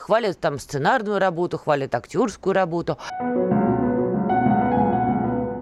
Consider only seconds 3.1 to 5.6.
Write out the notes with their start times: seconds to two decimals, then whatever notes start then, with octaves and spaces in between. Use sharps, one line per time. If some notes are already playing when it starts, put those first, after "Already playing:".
Already playing: F#5
3.20 B3
3.36 F#3
3.51 C#2
3.66 B2
3.83 B3
3.98 F#3
4.14 C#2
4.29 B2 F#5
4.46 C#2 F#5
4.61 B3
4.72 G#5
4.76 C#2
4.93 B2 F#5
5.08 C#2
5.24 B3